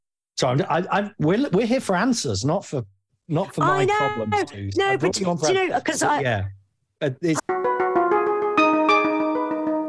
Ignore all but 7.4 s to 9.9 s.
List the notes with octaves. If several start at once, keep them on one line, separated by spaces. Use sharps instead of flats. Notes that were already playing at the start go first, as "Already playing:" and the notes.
F#4
B4
F#4
F4
G#4
G#4
G#4
D#4 D#6
D#4
G#4 D6
D#4
D#4
B4
D#4
D#4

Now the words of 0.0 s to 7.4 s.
so I'm, I, I'm we're we're here for answers, not for not for I my problems. Too. No, I but you for- you know, 'cause I- yeah, it's